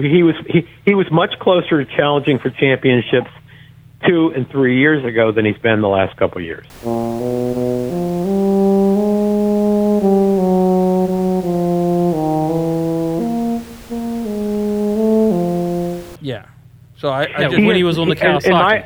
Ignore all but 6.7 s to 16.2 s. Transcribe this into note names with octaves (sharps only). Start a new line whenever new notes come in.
A#2
B2
B2
F3
G3
G#3
G3
F#3
F#3
F3
D#3
E3
A#3
A#3
G#3
A3
F3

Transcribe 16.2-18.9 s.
Yeah. So I, I Yeah, just when he was on the in, in my Kawasaki.